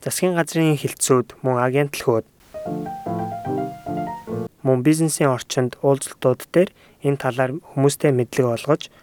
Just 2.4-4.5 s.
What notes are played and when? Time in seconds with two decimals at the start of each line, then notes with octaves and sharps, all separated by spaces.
2.54 D#5
2.65 D3 F3 A3 F5
2.86 G5
3.06 A2 F3 A3 F5
3.19 G5
3.32 F5
3.45 C3 D#3 G3 G5
3.58 F5
3.86 D3 F3 A3 F5
3.97 F5
4.07 A#5
4.27 A#2 F3 A3